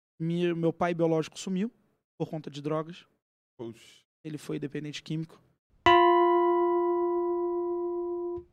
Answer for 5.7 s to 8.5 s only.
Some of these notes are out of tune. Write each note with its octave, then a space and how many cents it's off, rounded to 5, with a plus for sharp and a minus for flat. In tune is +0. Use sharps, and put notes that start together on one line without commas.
F4 +0 B5 +0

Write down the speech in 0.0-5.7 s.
Meu, meu pai biológico sumiu por conta de drogas. Puxa. Ele foi dependente químico